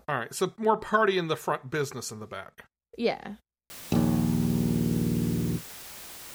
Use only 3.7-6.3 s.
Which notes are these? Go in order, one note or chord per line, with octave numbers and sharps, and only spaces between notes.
A#1 D#2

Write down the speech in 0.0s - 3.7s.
All right, so more party in the front, business in the back. Yeah.